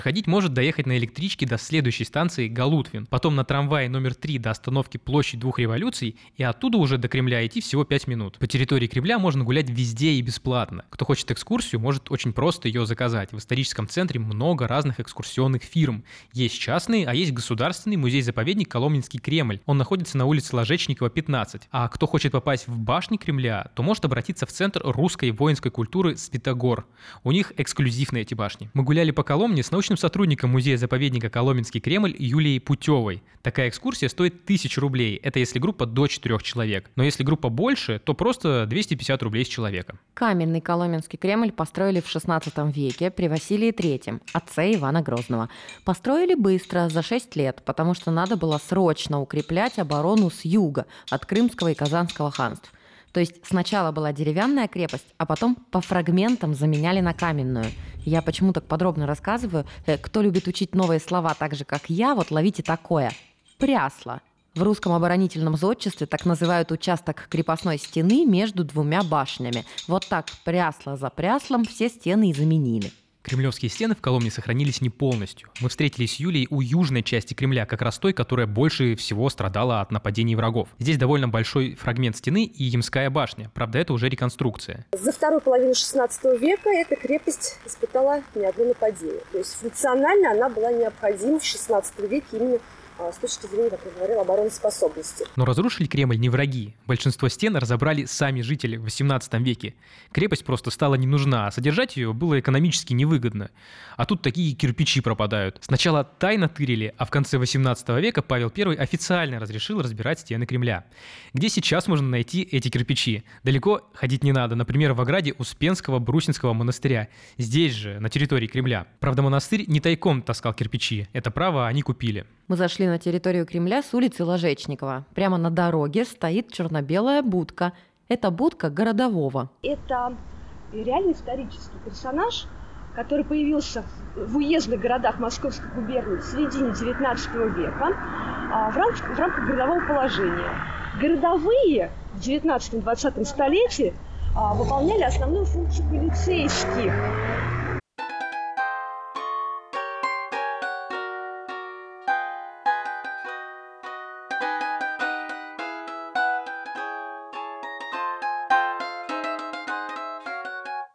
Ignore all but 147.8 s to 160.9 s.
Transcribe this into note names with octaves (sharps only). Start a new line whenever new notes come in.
E4 G#4 B4 A5
G#5
G5
G#5
F4 A4 C5 D#5 G5
F4 A4 D#5 C#6
G4 A#4 C#5 C#6
C6
G4 A#4 C#5 G#5
F#5
F#4 A#4 D5
F#4 A#4 D5
F4 G#4 B4 D#5 G5
F4 G#4 B4 D#5 G#5
G5
G5
F#4 B4 D#5
F#4 B4 D#5
G5
D#4 G4 B4 D#5 G#5
G#5
G5
D#4 G4 B4 D#5 F#5
F#5
E4 G#4 B4 F5
E5
E4 G#4 B4 F#5
G5
G#5
E4 G#4 C#5 G5
E4 G#4 C#5 A5
A#5
A#5
F4 A4 C5 D#5 A5
G#5
F4 A4 C5 D#5 G5
F5
D#4 G#4 C5 E5
E5
E5
F5
D#4 G#4 C5 F#5
D#5
E5
F#4 A#4 C#5 F5
F#5
G#5